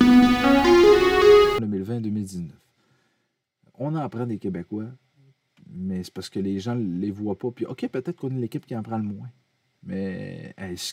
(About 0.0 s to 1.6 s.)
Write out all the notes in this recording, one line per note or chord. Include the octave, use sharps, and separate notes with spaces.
B3
B3
C#4
F4
G#4
F#4
G#4